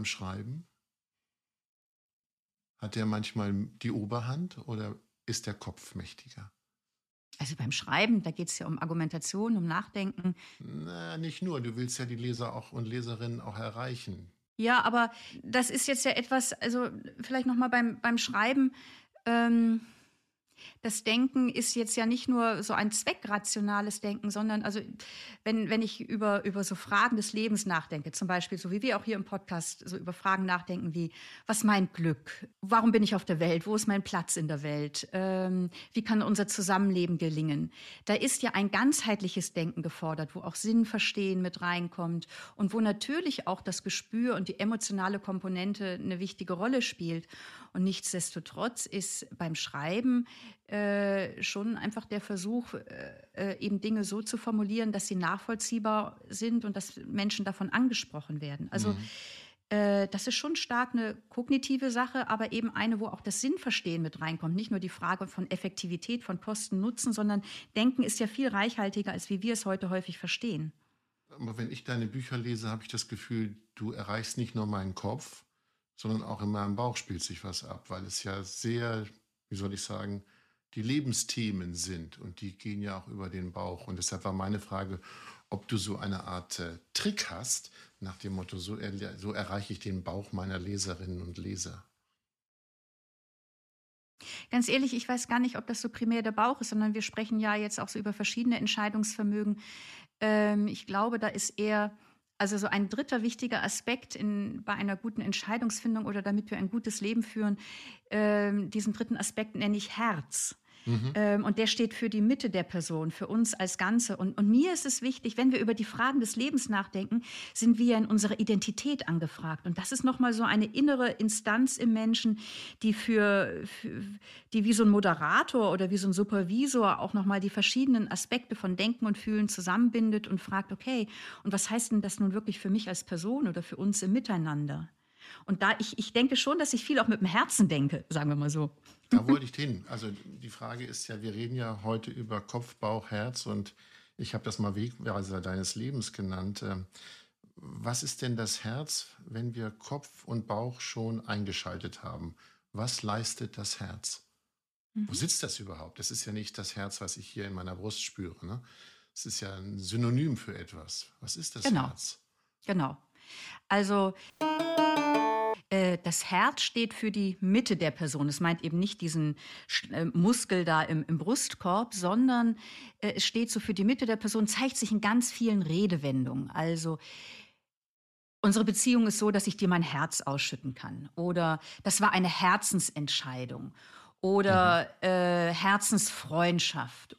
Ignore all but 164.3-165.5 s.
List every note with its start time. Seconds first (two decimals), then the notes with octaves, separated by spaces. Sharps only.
164.41 D#4
164.59 E4
164.77 D#4
164.96 D4
165.14 A3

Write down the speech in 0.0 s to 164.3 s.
Schreiben? Hat der manchmal die Oberhand oder ist der Kopf mächtiger? Also beim Schreiben, da geht es ja um Argumentation, um Nachdenken. Na, nicht nur. Du willst ja die Leser auch und Leserinnen auch erreichen. Ja, aber das ist jetzt ja etwas, also vielleicht nochmal beim, beim Schreiben. Ähm, das Denken ist jetzt ja nicht nur so ein zweckrationales Denken, sondern also wenn, wenn ich über, über so Fragen des Lebens nachdenke, zum Beispiel so wie wir auch hier im Podcast so über Fragen nachdenken wie, was meint Glück? Warum bin ich auf der Welt? Wo ist mein Platz in der Welt? Ähm, wie kann unser Zusammenleben gelingen? Da ist ja ein ganzheitliches Denken gefordert, wo auch Sinn verstehen mit reinkommt und wo natürlich auch das Gespür und die emotionale Komponente eine wichtige Rolle spielt. Und nichtsdestotrotz ist beim Schreiben äh, schon einfach der Versuch, äh, äh, eben Dinge so zu formulieren, dass sie nachvollziehbar sind und dass Menschen davon angesprochen werden. Also mhm. äh, das ist schon stark eine kognitive Sache, aber eben eine, wo auch das Sinnverstehen mit reinkommt. Nicht nur die Frage von Effektivität, von Kosten, Nutzen, sondern Denken ist ja viel reichhaltiger, als wie wir es heute häufig verstehen. Aber wenn ich deine Bücher lese, habe ich das Gefühl, du erreichst nicht nur meinen Kopf, sondern auch in meinem Bauch spielt sich was ab, weil es ja sehr, wie soll ich sagen, die Lebensthemen sind und die gehen ja auch über den Bauch. Und deshalb war meine Frage, ob du so eine Art äh, Trick hast, nach dem Motto, so, er, so erreiche ich den Bauch meiner Leserinnen und Leser. Ganz ehrlich, ich weiß gar nicht, ob das so primär der Bauch ist, sondern wir sprechen ja jetzt auch so über verschiedene Entscheidungsvermögen. Ähm, ich glaube, da ist eher, also so ein dritter wichtiger Aspekt in, bei einer guten Entscheidungsfindung oder damit wir ein gutes Leben führen, ähm, diesen dritten Aspekt nenne ich Herz. Mhm. Ähm, und der steht für die Mitte der Person, für uns als Ganze. Und, und mir ist es wichtig, wenn wir über die Fragen des Lebens nachdenken, sind wir in unserer Identität angefragt. Und das ist nochmal so eine innere Instanz im Menschen, die für, für die wie so ein Moderator oder wie so ein Supervisor auch nochmal die verschiedenen Aspekte von Denken und Fühlen zusammenbindet und fragt, okay, und was heißt denn das nun wirklich für mich als Person oder für uns im Miteinander? Und da ich, ich denke schon, dass ich viel auch mit dem Herzen denke, sagen wir mal so. Da wollte ich hin. Also die Frage ist ja, wir reden ja heute über Kopf, Bauch, Herz und ich habe das mal Wegweiser deines Lebens genannt. Ähm, was ist denn das Herz, wenn wir Kopf und Bauch schon eingeschaltet haben? Was leistet das Herz? Mhm. Wo sitzt das überhaupt? Das ist ja nicht das Herz, was ich hier in meiner Brust spüre. Ne? Es ist ja ein Synonym für etwas. Was ist das genau. Herz? Genau. Also